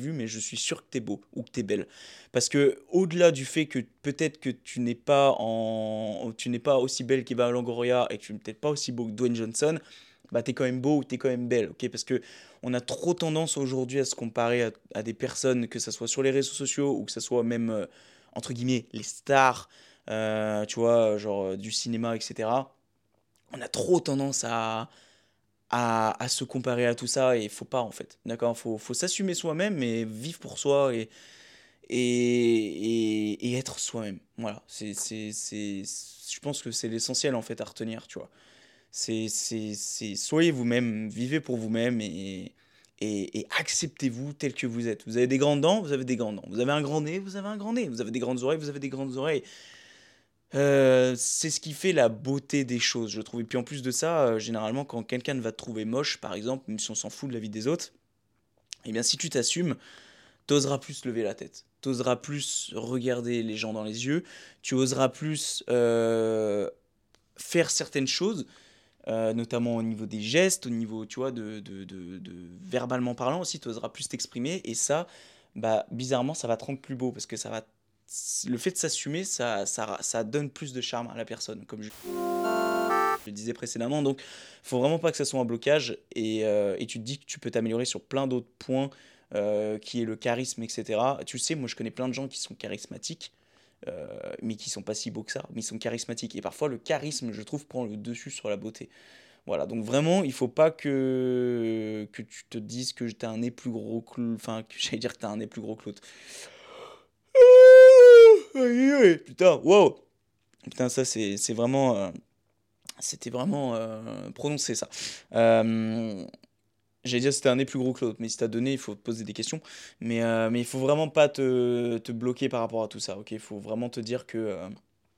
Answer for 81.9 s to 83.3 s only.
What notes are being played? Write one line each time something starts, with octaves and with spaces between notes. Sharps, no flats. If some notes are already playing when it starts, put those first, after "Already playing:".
G3 C4 F4
A3 F6
G4 A4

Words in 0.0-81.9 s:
vu, mais je suis sûr que tu es beau ou que tu es belle, parce que au-delà du fait que peut-être que tu n'es pas en, tu n'es pas aussi belle qu'Eva Longoria et que tu n'es peut-être pas aussi beau que Dwayne Johnson, bah es quand même beau ou es quand même belle, ok? Parce que on a trop tendance aujourd'hui à se comparer à, des personnes, que ce soit sur les réseaux sociaux ou que ce soit même euh, entre guillemets les stars, euh, tu vois, genre du cinéma, etc on a trop tendance à, à, se comparer à tout ça et il faut pas en fait. D'accord? Faut, faut s'assumer soi-même et vivre pour soi et, et, et, être soi-même. Voilà, c'est, c'est, c'est, je pense que c'est l'essentiel en fait à retenir, tu vois. C'est, c'est, c'est soyez vous-même, vivez pour vous-même et, et, et acceptez-vous tel que vous êtes. Vous avez des grandes dents, vous avez des grandes dents. Vous avez un grand nez, vous avez un grand nez. Vous avez des grandes oreilles, vous avez des grandes oreilles. Euh, c'est ce qui fait la beauté des choses, je trouve. Et puis en plus de ça, euh, généralement, quand quelqu'un va te trouver moche, par exemple, même si on s'en fout de la vie des autres, eh bien si tu t'assumes, t'oseras plus lever la tête. T'oseras plus regarder les gens dans les yeux. Tu oseras plus euh, faire certaines choses, notamment au niveau des gestes, au niveau, tu vois, de, de, de, verbalement parlant aussi, tu oseras plus t'exprimer. Et ça, bah, bizarrement, ça va te rendre plus beau parce que ça va le fait de s'assumer, ça, ça, donne plus de charme à la personne, comme je